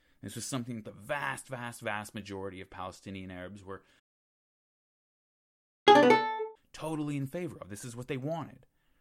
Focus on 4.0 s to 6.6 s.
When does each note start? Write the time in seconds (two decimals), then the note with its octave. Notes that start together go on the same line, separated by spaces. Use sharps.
5.88 G#4
5.95 D4
6.03 B3
6.10 A4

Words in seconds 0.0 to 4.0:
This was something that the vast, vast, vast majority of Palestinian Arabs were